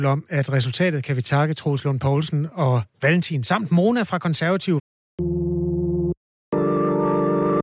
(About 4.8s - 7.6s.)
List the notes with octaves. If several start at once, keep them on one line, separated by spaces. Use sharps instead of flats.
D#2 F3
D3 F3 G3 A4 A#4 D5